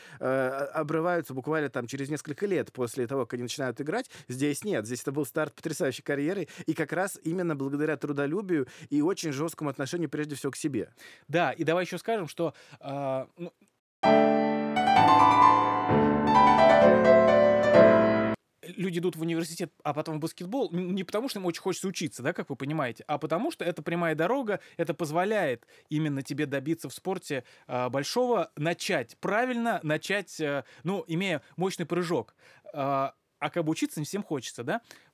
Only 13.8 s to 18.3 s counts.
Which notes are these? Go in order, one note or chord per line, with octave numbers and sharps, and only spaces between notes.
G2 D3 A3 D4 E5 G5
F#5
G5
A1 G2 E3 F#5 A5
A5 C6
B5 D6
B5 D6
A5 C6
E1 D2 D3 A3
A5
G5 B5
F#5 A5
E5 G5
D5 F#5
A2 F#3 C4 C5
C5 E5
D5 F#5
D5
B1 A2 G3 C4 E4 C5 E5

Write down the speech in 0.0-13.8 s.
обрываются буквально там через несколько лет после того, как они начинают играть. Здесь нет. Здесь это был старт потрясающей карьеры. И как раз именно благодаря трудолюбию и очень жесткому отношению прежде всего к себе. Да, и давай давай еще скажем, что э, ну,